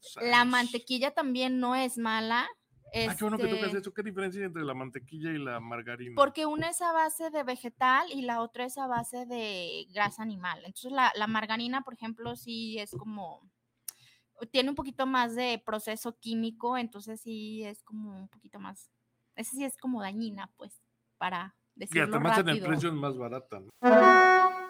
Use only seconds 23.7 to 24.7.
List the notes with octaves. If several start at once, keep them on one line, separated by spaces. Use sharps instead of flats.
B3
A3
B3
F#4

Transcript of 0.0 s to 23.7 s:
La mantequilla también no es mala. Ah, qué bueno que tocas este eso. ¿Qué diferencia entre la mantequilla y la margarina? Porque una es a base de vegetal y la otra es a base de grasa animal. Entonces, la, la margarina, por ejemplo, sí es como. Tiene un poquito más de proceso químico, entonces sí es como un poquito más. Esa sí es como dañina, pues, para y además en el precio es más barata, ¿no?